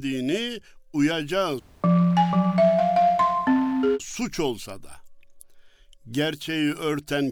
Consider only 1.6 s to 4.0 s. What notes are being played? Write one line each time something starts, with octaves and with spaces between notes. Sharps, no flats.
F3
G#5
F#3
E5
F5
F5
C6
C4
G#4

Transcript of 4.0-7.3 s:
suç olsa da gerçeği örten